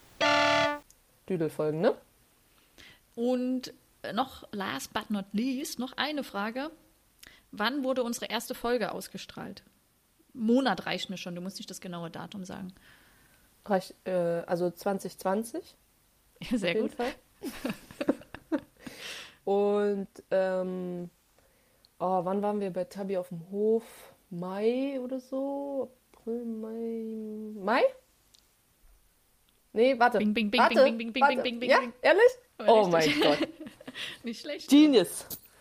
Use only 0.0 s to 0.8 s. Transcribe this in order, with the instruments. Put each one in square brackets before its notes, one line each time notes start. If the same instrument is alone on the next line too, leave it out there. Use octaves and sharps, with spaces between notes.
[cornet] D4 [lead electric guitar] E5 F5